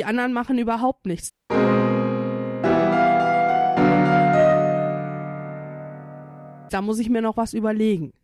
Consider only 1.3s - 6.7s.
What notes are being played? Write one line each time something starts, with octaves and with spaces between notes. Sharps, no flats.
B2 G#3 C4 A#4
E3 G3 B3 E5
F5
F5
F#5
D3 F#3 B3 D4 F5
F5
D#5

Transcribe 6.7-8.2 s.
Da muss ich mir noch was überlegen.